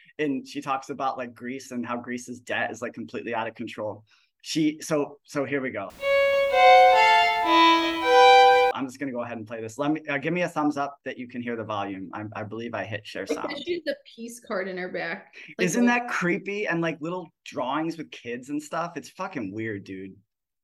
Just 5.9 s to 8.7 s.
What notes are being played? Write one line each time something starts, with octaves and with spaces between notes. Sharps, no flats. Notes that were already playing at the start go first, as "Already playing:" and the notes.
C#5
C5 F#5
A4 F5
E4 D#5
B4 G5